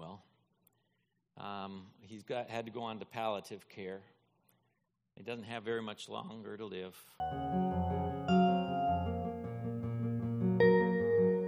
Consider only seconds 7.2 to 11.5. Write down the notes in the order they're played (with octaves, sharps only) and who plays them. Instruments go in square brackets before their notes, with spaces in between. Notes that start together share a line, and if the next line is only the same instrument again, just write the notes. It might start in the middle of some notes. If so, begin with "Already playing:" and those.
Already playing: [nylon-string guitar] D#2 [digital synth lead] F#5
[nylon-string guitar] C#3
F#3
F2
C#3
C#3
[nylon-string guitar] F#3 [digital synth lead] F5
[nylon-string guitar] C4
C#3
F2
A#3
A#3
A#2
A#3
A#2
A#3
A#2
F#3
[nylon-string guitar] F#3 [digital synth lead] A#4
[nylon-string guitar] A#3
G#2
F#3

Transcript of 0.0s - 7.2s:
well. Um, he's got, had to go on to palliative care. He doesn't have very much longer to live.